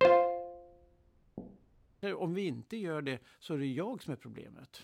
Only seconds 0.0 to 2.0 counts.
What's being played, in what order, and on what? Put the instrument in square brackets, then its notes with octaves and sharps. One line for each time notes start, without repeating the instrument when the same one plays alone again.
[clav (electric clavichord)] F4 C5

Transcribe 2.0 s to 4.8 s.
om vi inte gör det, så är det jag som är problemet.